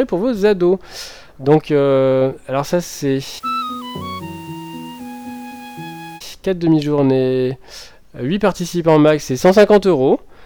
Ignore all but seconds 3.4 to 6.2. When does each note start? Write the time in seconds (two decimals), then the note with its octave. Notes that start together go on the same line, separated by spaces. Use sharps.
3.43 B3 E6
3.62 D#6
3.69 B3
3.82 B5
3.95 F#2
4.01 C#6
4.21 E3 A#5
4.47 E3
4.73 B3
4.99 B3 G#5
5.25 B3
5.51 B3
5.77 E3